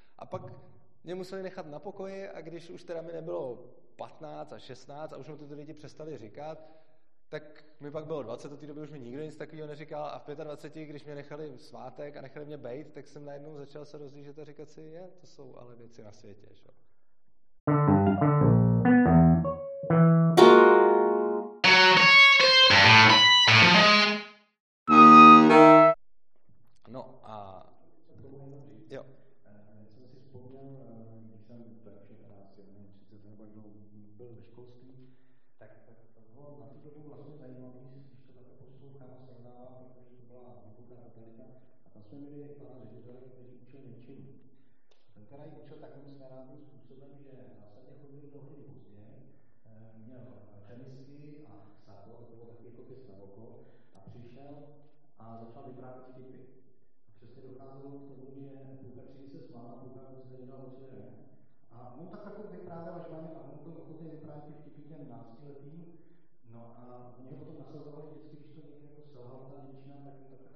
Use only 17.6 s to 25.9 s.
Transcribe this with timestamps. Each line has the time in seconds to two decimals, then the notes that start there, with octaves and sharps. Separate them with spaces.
17.67 D3
17.88 G2
18.07 F5
18.21 D3
18.41 A#1
18.85 B3
19.06 E2
19.45 C#5
19.90 E3
20.37 G#3 A#3 F4 F#4
21.64 F#3
21.97 C#5
22.41 C5
22.71 G2
22.84 A2
23.10 B5
23.48 A2
23.63 F3
23.75 G#3
24.90 D#2 D#6
25.49 D#3 E5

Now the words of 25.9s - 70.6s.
No a... Jo. Já jsem si vzpomněl, když jsem všechno 30 nebo byl ve školství, tak, to bylo na tu dobu vlastně zajímavé, když to takhle poslouchám a srovnávám, protože to byla hluboká totalita. A tam jsme měli pana ředitele, který učil Němčinu. Ten ji učil takovým směrným způsobem, že následně chodil do hodiny pozdě, měl tenisky a sako, to bylo takový jako pěst na oko, a přišel a začal vyprávět vtipy. A přesně docházelo k tomu, že půlka třídy se smál a půlka se nedělal, co je. A on tak jako vyprávěl, až a on byl ochotný vyprávět ty vtipy těm náctiletým. No a mě potom nasledovali vždycky, když to někde jako selhal ta Němčina, tak tak